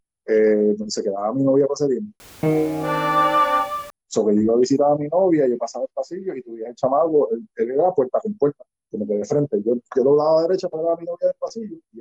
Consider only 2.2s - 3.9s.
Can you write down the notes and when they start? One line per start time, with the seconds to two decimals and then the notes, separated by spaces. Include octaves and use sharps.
2.43 F#2 D#3
2.82 C4 D4 D5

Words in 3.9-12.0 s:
So que yo iba a visitar a mi novia, yo pasaba el pasillo y tuviera el chamaco, él, él era puerta con puerta, que me quedé de frente. Yo, yo lo daba a la derecha para ver a mi novia del pasillo y